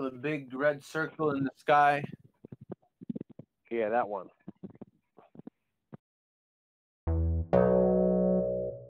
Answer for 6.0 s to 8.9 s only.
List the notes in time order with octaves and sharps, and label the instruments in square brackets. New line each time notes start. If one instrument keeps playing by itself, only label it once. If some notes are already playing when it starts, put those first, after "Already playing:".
[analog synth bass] E2
[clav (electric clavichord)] B1 [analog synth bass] F#3